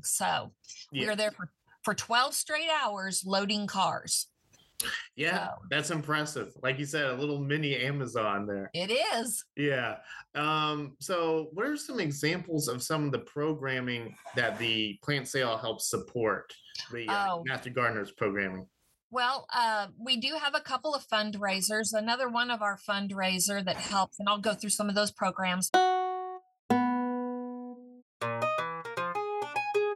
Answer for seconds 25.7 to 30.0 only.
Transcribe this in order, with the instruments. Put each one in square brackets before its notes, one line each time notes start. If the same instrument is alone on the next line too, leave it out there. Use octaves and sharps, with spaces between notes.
[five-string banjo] F#4
[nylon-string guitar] B3
[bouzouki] A#2
D#5
E3
A#3
F3
G#4
D4
G#5
G#4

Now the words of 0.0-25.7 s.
So we are there for for 12 straight hours loading cars Yeah, So- that's impressive. Like you said, a little mini Amazon there. it is Yeah. Um, so, what are some examples of some of the programming that the plant sale helps support the uh, Oh. Master Gardeners programming? Well, uh, we do have a couple of fundraisers. Another one of our fundraiser that helps, and I'll go through some of those programs,